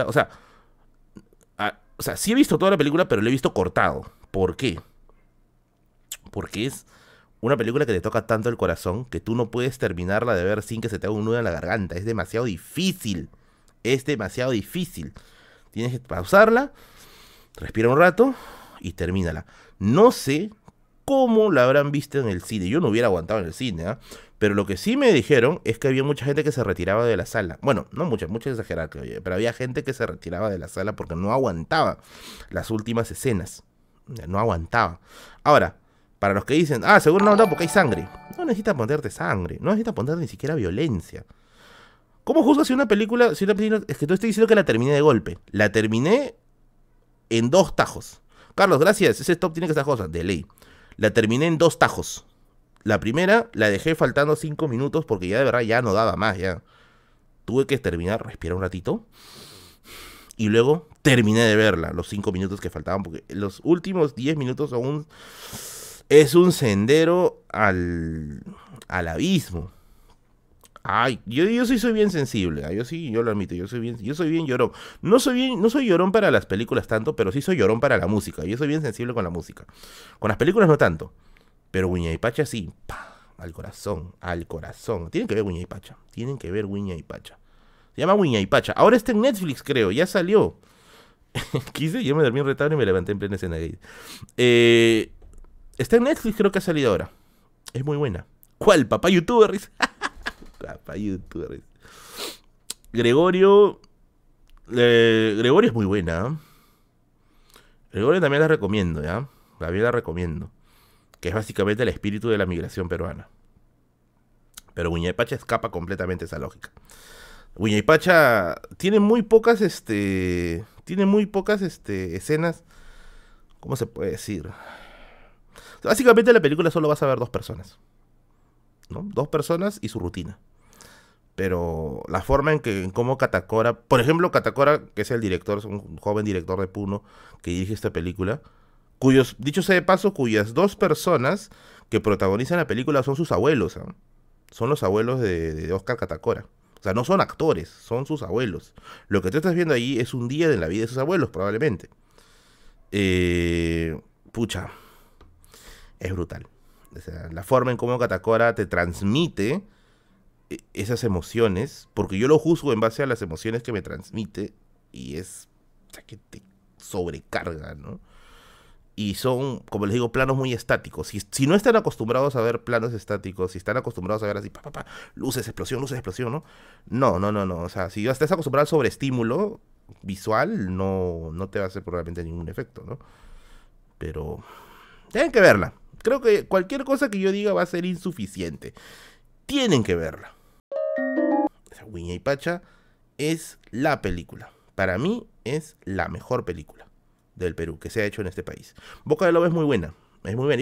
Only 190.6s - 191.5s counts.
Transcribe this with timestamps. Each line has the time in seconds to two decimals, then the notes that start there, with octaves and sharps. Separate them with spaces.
190.72 C#5 D#5
190.96 C4 A#6
191.16 D#4 E4 C5 D5 E5
191.31 D4 G#5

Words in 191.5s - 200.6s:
Sea, y Pacha es la película. Para mí es la mejor película del Perú que se ha hecho en este país. Boca del Lobo es muy buena, es muy buena.